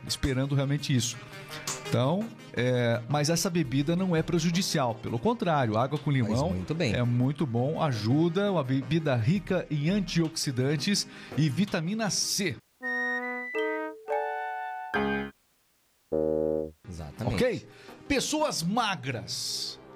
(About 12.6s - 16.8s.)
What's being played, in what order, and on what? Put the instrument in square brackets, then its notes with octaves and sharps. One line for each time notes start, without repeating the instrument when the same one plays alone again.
[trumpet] B3 [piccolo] A#6
[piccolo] B6
[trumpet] D#4 [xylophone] A4 G7
[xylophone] A4 D5 G#5 [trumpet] F#5 [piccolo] A5
[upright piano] C#2 G#4 G6
[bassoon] D#2